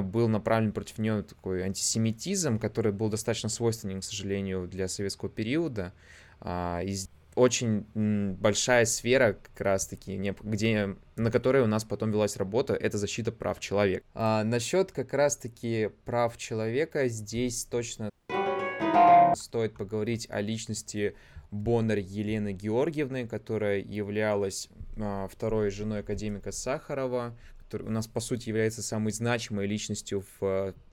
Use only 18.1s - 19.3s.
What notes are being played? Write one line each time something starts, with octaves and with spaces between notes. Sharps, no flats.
G3 F#4 B4
C#4
C#5
E3 D#4 B4
F3 B3 F4 A#4
C#3